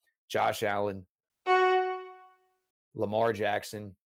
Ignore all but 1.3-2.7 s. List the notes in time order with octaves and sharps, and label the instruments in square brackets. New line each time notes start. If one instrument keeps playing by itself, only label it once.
[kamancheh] F#4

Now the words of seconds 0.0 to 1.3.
Josh Allen,